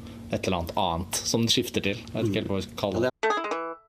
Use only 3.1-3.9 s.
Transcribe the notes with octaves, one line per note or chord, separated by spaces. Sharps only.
A3
G#4
E4
G#3
E3